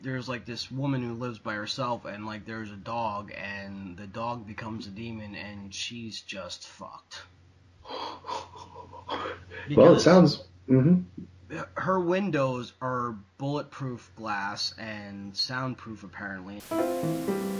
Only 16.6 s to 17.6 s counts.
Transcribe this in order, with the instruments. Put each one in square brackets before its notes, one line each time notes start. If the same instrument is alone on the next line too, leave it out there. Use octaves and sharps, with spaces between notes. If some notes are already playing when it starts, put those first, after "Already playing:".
[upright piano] E4
C4 F4
E3
G3